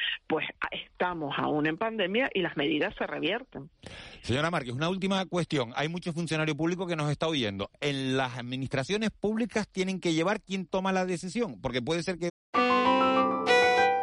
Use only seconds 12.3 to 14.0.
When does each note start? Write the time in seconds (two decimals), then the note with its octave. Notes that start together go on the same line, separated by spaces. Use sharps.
12.54 B3 D6
12.70 C6
12.85 C4 B5
13.01 E6
13.16 D6
13.31 D6
13.47 B4 F#5
13.62 F#5
13.78 G5